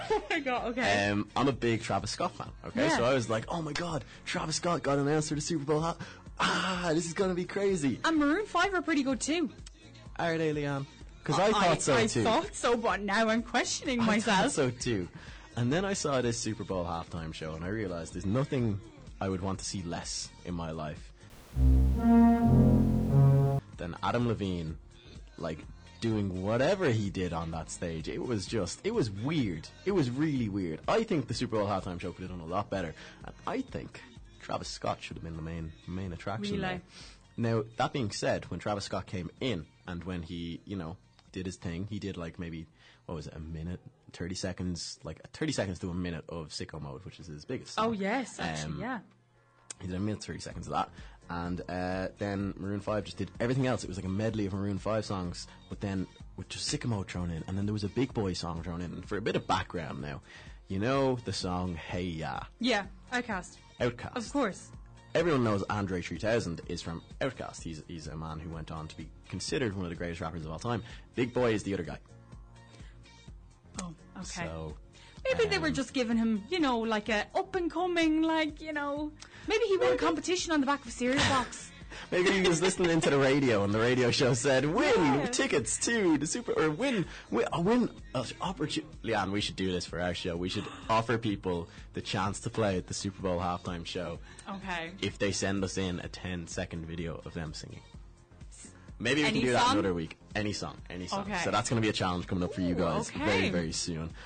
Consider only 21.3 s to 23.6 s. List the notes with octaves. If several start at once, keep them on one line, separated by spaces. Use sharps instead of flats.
C2
A#3
F1
C#3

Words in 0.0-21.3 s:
Oh my god, okay. Um, I'm a big Travis Scott fan. Okay, Yeah. so I was like, oh my god, Travis Scott got announced for the Super Bowl. Ha- Ah, this is gonna be crazy. and Maroon 5 are pretty good too. Are they, Leanne? Because I thought so I too. thought so, but now I'm questioning I thought myself. so too. And then I saw this Super Bowl halftime show, and I realized there's nothing I would want to see less in my life